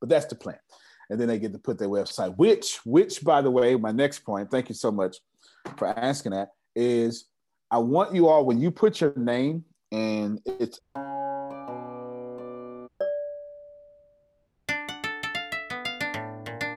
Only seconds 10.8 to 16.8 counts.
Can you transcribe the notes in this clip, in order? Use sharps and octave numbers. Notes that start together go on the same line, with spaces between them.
C#3
D5
B2
D5
D5
D4
F#5
A4
A4
F5
E5
B3
F5
D4
A2
A#2
D4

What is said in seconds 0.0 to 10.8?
But that's the plan and then they get to put their website. Which, which, by the way, my next point. Thank you so much for asking that. Is I want you all when you put your name and it's.